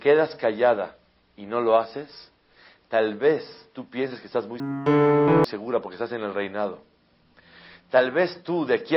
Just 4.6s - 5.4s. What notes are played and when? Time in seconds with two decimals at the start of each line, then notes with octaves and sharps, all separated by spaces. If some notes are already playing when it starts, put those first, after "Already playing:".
Already playing: C#3
4.86 D3
5.28 E3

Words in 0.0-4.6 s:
quedas callada y no lo haces, Tal vez tú pienses que estás muy